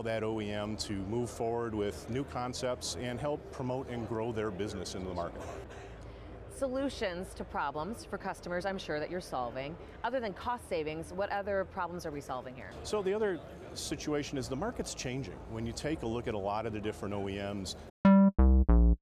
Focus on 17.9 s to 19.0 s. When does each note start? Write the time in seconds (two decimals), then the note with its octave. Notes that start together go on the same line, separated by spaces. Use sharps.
18.05 G3
18.39 C2
18.69 A#1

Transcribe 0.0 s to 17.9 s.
that OEM to move forward with new concepts and help promote and grow their business into the market. Solutions to problems for customers, I'm sure that you're solving. Other than cost savings, what other problems are we solving here? So the other situation is the market's changing. When you take a look at a lot of the different OEMs